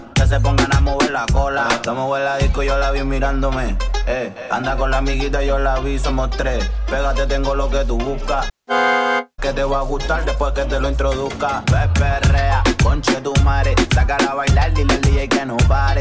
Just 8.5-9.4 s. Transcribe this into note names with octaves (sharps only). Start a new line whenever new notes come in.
B3 G#4 C5 F5 F#5 G6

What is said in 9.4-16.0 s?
Que te va a gustar después que te lo introduzca. Ves perrea, conche tu madre. Sácala a bailar, dile al DJ que no pare.